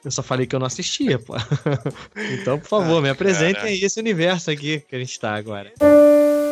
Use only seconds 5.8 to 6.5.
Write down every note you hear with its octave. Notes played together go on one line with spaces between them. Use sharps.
D4